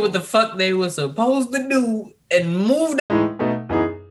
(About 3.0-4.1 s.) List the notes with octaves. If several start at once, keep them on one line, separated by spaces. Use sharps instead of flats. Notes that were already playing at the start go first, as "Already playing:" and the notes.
A2 E3 G#3 D#4
B2 A3 D#4
F#2 E3 B3 D#4 G#4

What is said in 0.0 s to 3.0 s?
what the fuck they were supposed to do and moved